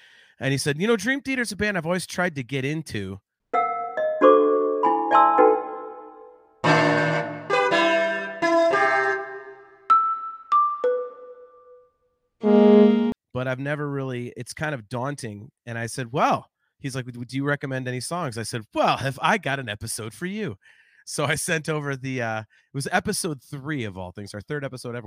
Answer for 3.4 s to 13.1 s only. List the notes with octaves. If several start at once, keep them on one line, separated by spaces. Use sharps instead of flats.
A#4 F5 F#5 E6
D#5
D4 F#4 A4 C5 C#6 D6
E4 G#5 B5
D5 E5 G#5 A5 C6 E6
D#4 F#4 A4 B4 G5
A2 D#3 D4
G4 B4
G3 E4
E4
C3 G4
E6
D6
B4
G#3 A#3